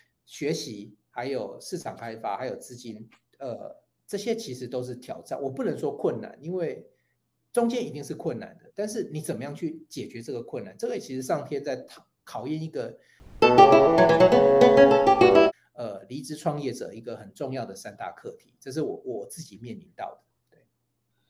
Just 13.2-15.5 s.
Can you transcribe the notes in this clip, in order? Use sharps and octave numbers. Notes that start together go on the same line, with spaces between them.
B2 A4
D3 G4
C#3
E4
E3
F#3
E3
F#3
C#3 B3
B3
C#4
A4
G4
G2 F#4
E4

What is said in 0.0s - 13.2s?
学习还有市场开发还有资金，呃，这些其实都是挑战。我不能说困难，因为中间一定是困难的。但是你怎么样去解决这个困难？这个其实上天在考考验一个